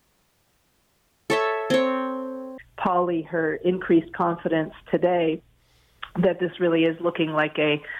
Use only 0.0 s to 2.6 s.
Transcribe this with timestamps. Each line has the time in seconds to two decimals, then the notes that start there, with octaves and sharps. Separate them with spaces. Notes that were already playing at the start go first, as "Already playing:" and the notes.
1.30 A4 C#5 E5
1.70 C4 C#5